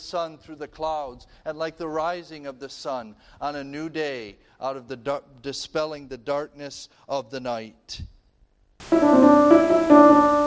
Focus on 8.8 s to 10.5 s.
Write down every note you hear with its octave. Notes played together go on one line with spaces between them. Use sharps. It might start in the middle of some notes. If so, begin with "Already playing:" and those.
E4
D4
C4
D4
E4
E4
D4
D4